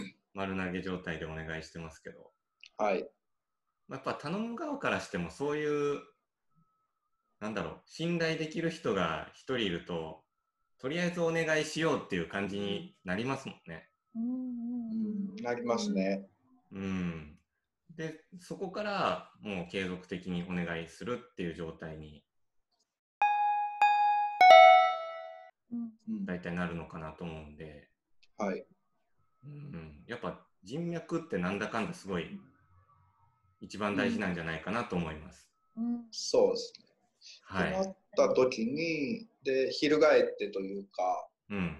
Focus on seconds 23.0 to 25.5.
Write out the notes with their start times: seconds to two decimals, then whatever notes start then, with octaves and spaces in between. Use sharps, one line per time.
23.22 G#5
23.82 G#5
24.41 F#5
24.50 E5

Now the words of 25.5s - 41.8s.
大体なるのかなと思うんで、はい。うん、やっぱ人脈ってなんだかんだすごい一番大事なんじゃないかなと思います。うんそうですね。はい。となった時に、で、翻ってというか、うん。